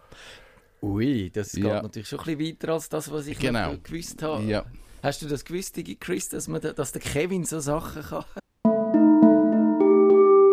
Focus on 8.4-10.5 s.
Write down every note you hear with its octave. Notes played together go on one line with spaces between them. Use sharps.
A3
D#4
A3
D#4
G4
G4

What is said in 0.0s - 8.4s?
Ui, das geht Ja. natürlich schon ein bisschen weiter als das, was ich Genau. gewusst habe. Ja, Hast du das gewusst, Digi Chris, dass, man da, dass der Kevin so Sachen kann?